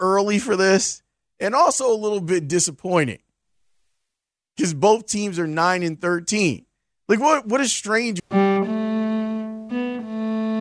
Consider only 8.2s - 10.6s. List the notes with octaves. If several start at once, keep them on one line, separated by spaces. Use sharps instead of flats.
G3
A3
B3
A3